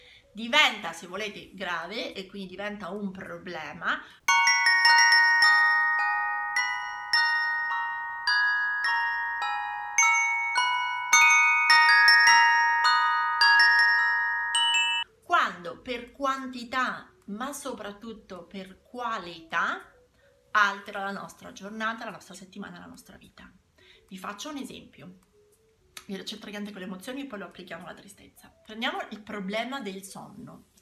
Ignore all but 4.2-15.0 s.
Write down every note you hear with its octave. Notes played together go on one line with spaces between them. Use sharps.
A#5 C#6 F#6 C#7
B6
A#6
A#5 D#6 F#6 A#6
B6
A#6
G#5 D#6 F#6 A#6
G#5 D#6 F#6
B5 F#6 B6
A#5 D#6 F#6 A#6
A#5 C#6 E6
B5 D#6 F#6 G#6
A#5 C#6 E6 A#6
G#5 B5 E6
A#5 E6 C#7
B5 F#6
A#5 D#6 F#6 C#7
D#7
C#7
A#5 D#6 F#6 A#6
G#6
A#6
A#5 E6 B6
B5 D#6 F#6
A#5 C#6 E6 G#6
A#6
A#6
B5 E6
A#5 E6 F#7
E7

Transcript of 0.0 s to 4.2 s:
Diventa, se volete, grave e quindi diventa un problema